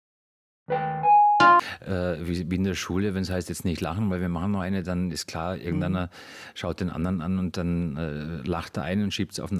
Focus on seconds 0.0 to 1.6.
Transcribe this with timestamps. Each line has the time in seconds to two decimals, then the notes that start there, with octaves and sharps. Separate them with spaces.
0.68 D#2 B4 G5
1.03 G#5
1.40 F4